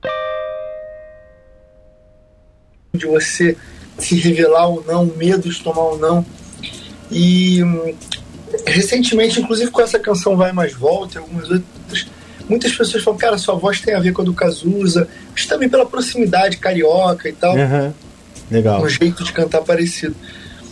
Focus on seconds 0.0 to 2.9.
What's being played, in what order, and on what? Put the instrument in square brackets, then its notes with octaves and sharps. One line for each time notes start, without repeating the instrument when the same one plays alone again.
[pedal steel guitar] C5 D#5 D6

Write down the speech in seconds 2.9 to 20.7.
de você se revelar ou não, medo de tomar ou não. E recentemente, inclusive com essa canção Vai Mais Volta e algumas outras, muitas pessoas falam, cara, sua voz tem a ver com a do Cazuza, mas também pela proximidade carioca e tal. Uhum. Legal. Um jeito de cantar parecido.